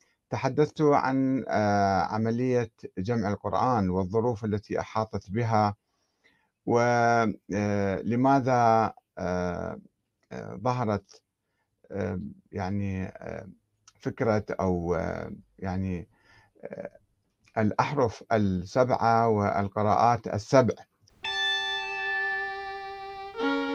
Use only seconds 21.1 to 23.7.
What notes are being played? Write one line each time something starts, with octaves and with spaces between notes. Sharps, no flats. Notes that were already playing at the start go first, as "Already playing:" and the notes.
G4 A5
C#4 A#4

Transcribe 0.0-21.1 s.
تحدثت عن آه، عملية جمع القرآن والظروف التي أحاطت بها ولماذا آه، آه، ظهرت يعني فكرة أو يعني الأحرف السبعة والقراءات السبع